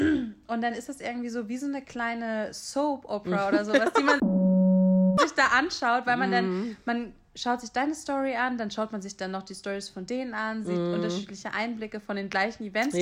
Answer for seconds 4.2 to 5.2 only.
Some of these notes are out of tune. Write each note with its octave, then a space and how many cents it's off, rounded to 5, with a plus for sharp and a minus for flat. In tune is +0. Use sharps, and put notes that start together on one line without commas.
F#3 +15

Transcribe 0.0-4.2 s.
und dann ist das irgendwie so wie so eine kleine Soap-Opera oder sowas, die man